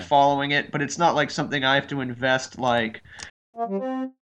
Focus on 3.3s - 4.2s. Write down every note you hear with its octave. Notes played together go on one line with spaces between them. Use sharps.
A#3
G3
C4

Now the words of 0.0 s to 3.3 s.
Yeah. following it, but it's not like something I have to invest, like,